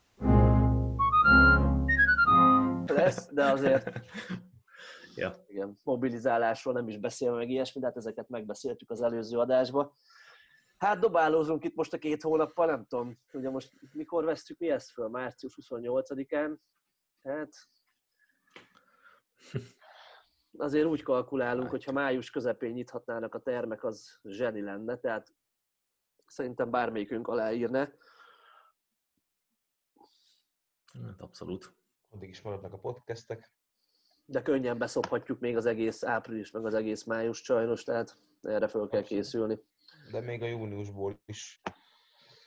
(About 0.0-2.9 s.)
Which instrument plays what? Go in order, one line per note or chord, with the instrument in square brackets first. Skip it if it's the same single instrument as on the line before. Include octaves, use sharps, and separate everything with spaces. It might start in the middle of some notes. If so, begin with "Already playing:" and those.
[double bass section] C2 A#2 G#3 C4
[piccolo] C#6
D#6
[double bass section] C#2 C#3 F3 C4 [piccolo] F6
[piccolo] A#6
G#6
F#6
F6
[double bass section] G#2 F3 C4 [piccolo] D#6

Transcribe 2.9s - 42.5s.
lesz, de azért ja. igen, mobilizálásról nem is beszélve meg ilyesmi, de hát ezeket megbeszéltük az előző adásban. Hát dobálózunk itt most a két hónappal, nem tudom, ugye most mikor vesztük mi ezt föl? Március 28-án, Hát azért úgy kalkulálunk, hogy ha május közepén nyithatnának a termek, az zseni lenne, tehát szerintem bármelyikünk aláírne. Hát abszolút. Addig is maradnak a podcastek. De könnyen beszophatjuk még az egész április, meg az egész május sajnos, tehát erre föl kell készülni. De még a júniusból is